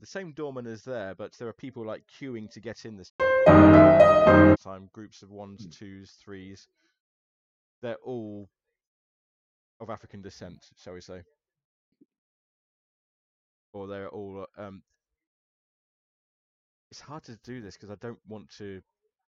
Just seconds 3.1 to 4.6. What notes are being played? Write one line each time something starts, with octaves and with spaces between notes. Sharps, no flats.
C5
F#1 F#2 D#3 G3 D#5
E5
D#5
F#1 F#2 D#3 G3 C5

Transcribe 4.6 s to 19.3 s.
time. Groups of ones, Hmm. twos, threes. They're all of African descent, shall we say? Or they're all. Um, it's hard to do this because I don't want to